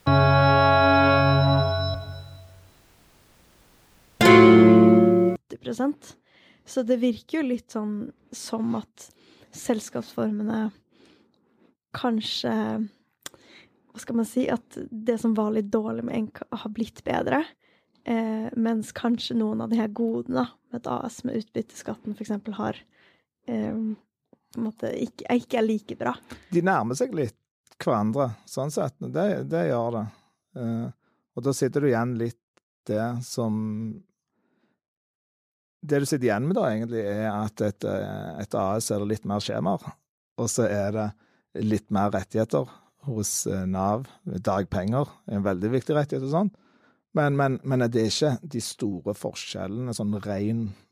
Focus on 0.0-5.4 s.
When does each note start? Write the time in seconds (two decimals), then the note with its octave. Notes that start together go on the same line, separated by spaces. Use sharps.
0.07 F#2 C#3 C#4 E5
4.21 A2 F#3 F4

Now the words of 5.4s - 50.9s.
80% Så det virker jo litt sånn som at selskapsformene kanskje hva skal man si, at det som var litt dårlig med Enk, har blitt bedre. Eh, mens kanskje noen av de her godene med et AS med utbytteskatten f.eks. har eh, på en måte ikke, ikke, er like bra. De nærmer seg litt hverandre, sånn sett. Det, det gjør det. Eh, og da sitter du igjen litt det som Det du sitter igjen med da, egentlig, er at et, et AS er det litt mer skjemaer, og så er det litt mer rettigheter hos eh, Nav. Dagpenger er en veldig viktig rettighet og sånn. Men, men, men det er ikke de store forskjellene sånn ren